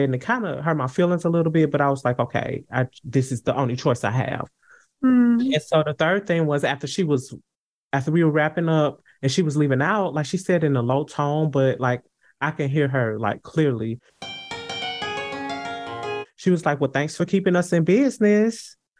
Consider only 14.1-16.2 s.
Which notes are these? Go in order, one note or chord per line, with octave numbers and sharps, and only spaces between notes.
G5
A#4
G5
F#5
G#4
C#5
C#4
F5
A#4
A#2
G#4